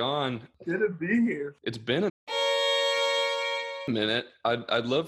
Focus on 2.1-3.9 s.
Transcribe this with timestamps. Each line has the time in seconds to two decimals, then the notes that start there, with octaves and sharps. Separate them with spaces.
2.30 A#4 C#5